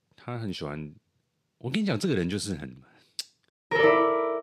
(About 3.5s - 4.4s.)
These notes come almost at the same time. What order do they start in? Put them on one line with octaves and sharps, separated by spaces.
A#4 A4 D5 E4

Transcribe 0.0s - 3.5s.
他很喜欢，我跟你讲，这个人就是很，